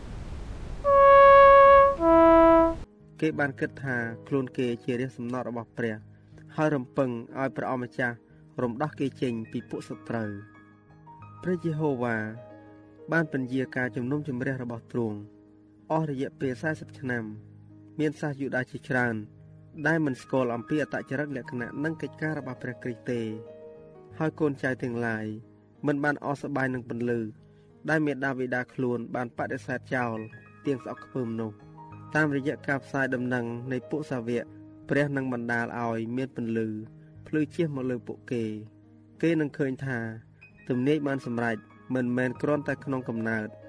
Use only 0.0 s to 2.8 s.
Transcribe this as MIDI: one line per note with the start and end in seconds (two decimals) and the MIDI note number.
0.87 1.93 73
2.00 2.72 64